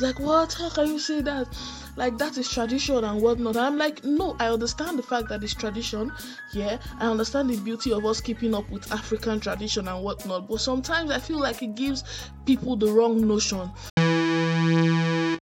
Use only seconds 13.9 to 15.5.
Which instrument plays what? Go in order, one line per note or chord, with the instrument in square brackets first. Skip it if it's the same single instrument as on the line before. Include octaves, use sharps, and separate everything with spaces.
[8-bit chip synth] E3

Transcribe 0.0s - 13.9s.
like, What? How can you say that? Like, that is tradition and whatnot. And I'm like, No, I understand the fact that it's tradition. Yeah, I understand the beauty of us keeping up with African tradition and whatnot. But sometimes I feel like it gives people the wrong notion.